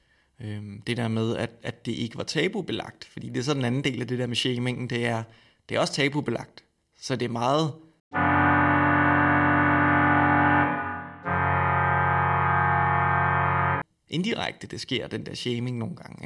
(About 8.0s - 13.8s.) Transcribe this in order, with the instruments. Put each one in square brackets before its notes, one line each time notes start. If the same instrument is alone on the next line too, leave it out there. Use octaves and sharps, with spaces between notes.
[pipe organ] F#2 C#3 F3 B3 D4
F#2 C#3 F3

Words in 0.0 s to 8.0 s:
Øh, det der med, at, at det ikke var tabubelagt. Fordi det er så den anden del af det der med shamingen, det er, det er også tabubelagt. Så det er meget